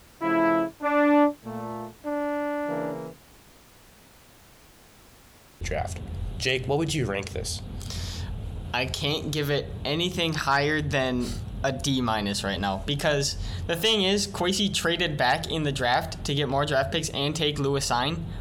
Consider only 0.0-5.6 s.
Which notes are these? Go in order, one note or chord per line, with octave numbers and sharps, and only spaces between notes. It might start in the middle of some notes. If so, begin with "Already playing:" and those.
C#3 F3 A3 E4
D4
A#2 A3
D4
C#3 E3 A#3